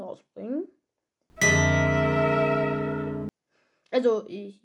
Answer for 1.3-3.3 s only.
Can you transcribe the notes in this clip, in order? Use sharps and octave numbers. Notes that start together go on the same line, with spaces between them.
F2 D3 G#3 A#4 E5 B6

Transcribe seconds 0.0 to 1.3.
rausbringen.